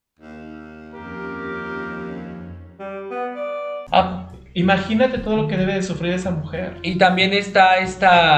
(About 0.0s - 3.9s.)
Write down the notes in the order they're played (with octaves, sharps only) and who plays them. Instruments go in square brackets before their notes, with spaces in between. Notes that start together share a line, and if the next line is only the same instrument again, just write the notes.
[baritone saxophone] D#2
[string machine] F2 C#4 [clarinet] G4 [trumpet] A#4
[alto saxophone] G3
B3
D5